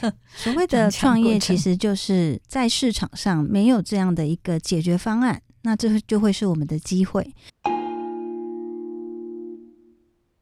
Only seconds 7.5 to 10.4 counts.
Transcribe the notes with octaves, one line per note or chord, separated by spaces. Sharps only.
A#3 D#4 F4 G#5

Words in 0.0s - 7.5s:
所谓的创业，其实就是在市场上没有这样的一个解决方案，那这就会是我们的机会。